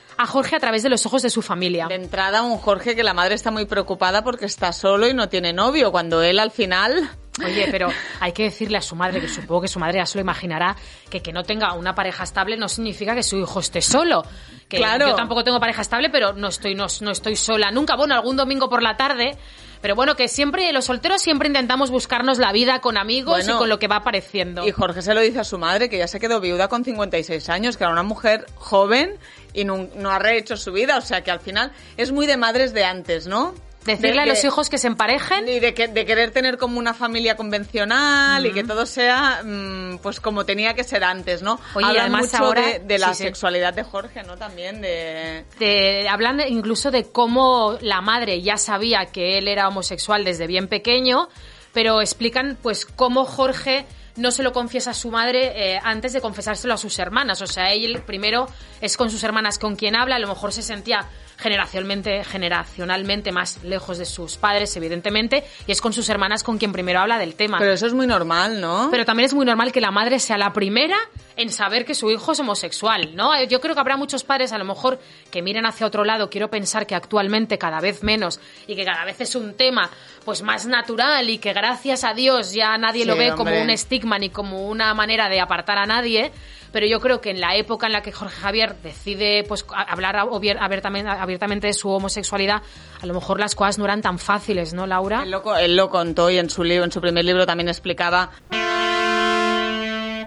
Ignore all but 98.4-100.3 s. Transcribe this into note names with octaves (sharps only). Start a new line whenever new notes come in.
A3 F4